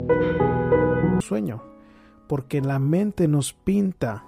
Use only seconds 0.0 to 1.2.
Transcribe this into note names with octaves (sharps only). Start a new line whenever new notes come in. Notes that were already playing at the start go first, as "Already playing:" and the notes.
Already playing: E1 B2
B1 B4
B2 G#4
B1 B4
F#3